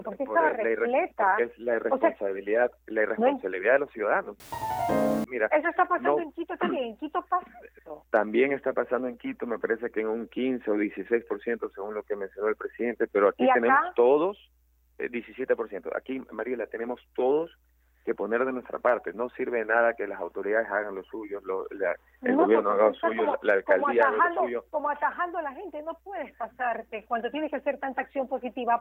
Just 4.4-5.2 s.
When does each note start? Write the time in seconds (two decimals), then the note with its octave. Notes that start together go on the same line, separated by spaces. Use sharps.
4.52 A#5
4.62 A5
4.70 F#5
4.79 F5
4.89 D#3 A3 C#4 C5 D#5